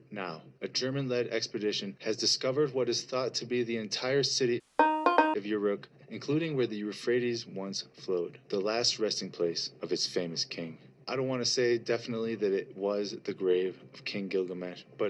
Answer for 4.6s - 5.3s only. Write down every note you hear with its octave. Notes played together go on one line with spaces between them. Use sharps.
D#4
F4
D#4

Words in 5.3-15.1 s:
of Uruk, including where the Euphrates once flowed, the last resting place of its famous king. I don't want to say definitely that it was the grave of King Gilgamesh, but